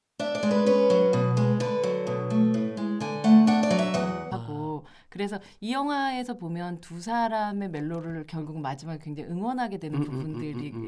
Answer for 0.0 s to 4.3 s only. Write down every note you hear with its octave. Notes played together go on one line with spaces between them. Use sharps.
D4 E5
D5
G#3
B4
C#4 B4
F#3
B2
G#3
D3 B4
F#3
B2
A3
A2
G#3
D3 G#5
A3 F#5
D4 F#5
D5
F#3
E5
E2 F#5